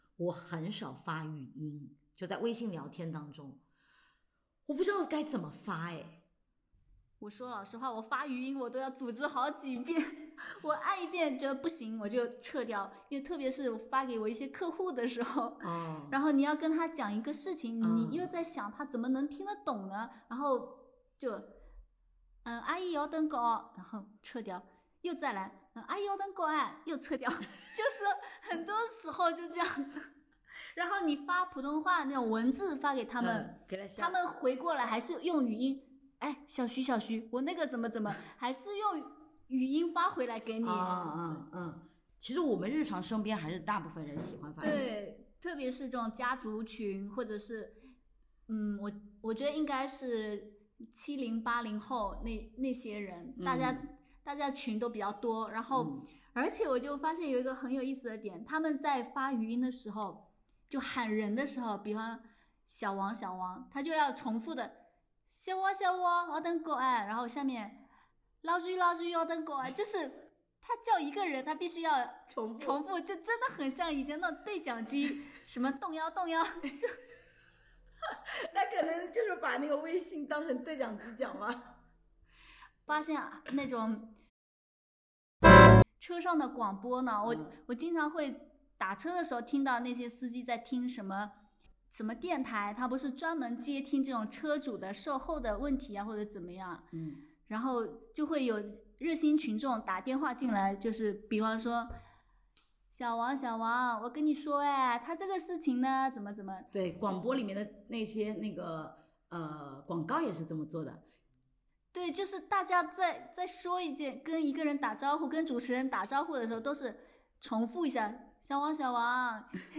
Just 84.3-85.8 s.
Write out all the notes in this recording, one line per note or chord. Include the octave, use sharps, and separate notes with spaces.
A1 F#3 G3 E4 C5